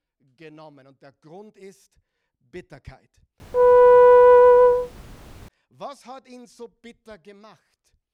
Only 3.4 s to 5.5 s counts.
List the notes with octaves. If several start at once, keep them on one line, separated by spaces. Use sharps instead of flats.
B4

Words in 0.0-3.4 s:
genommen. Und der Grund ist Bitterkeit.